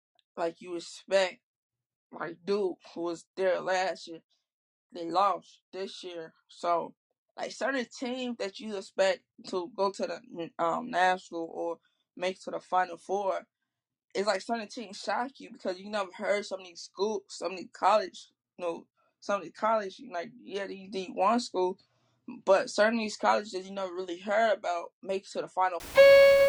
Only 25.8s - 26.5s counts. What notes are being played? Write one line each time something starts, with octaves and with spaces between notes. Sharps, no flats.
C#5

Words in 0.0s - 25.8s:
like you expect. Like Duke, who was there last year, they lost this year. So like certain teams that you expect to go to the um national or make to the final four, it's like certain teams shock you because you never heard of these schools, of these college, you know, some of these college, like yeah, these D one schools, but certain of these colleges that you never really heard about make to the final